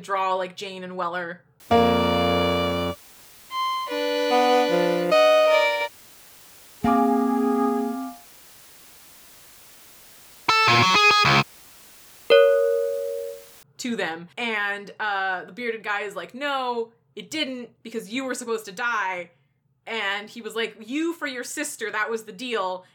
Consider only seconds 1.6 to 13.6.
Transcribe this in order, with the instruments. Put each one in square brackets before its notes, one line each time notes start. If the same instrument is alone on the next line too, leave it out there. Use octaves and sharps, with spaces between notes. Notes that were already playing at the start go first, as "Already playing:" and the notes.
[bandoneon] F2 [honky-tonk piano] A#3 [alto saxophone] D5
[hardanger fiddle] C6
D4 B4
[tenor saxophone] B3
F3
[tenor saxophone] D#5 [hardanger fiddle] F#5
[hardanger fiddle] A#4 D5
[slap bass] A#3 [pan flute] C4 [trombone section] G#4 [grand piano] F5 G#5 D6
[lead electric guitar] A4
A#2
F#3
G#4
G#4
C#2
[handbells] A#4 C#5